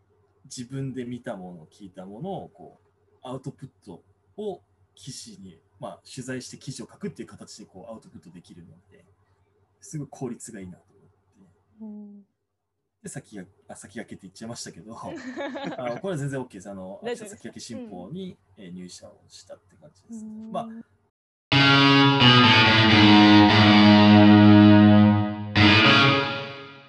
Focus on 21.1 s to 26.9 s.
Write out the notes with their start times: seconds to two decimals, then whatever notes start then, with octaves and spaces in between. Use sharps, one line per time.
21.53 C#3
22.21 B2
22.45 A2
22.66 A2
22.90 G#2
23.50 A2
23.58 G#2
25.57 G#2
25.63 A2
25.86 C#3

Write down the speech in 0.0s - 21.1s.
自分で見たもの、聞いたものを、こう、アウトプットを記事に、まあ、取材して記事を書くっていう形で、こう、アウトプットできるので、すごい効率がいいなと思って、うん で、先があ先駆けって言っちゃいましたけど、 あのこれは全然 OK です。あの、先駆け新報に、えー入社をしたって感じです。うんまあ、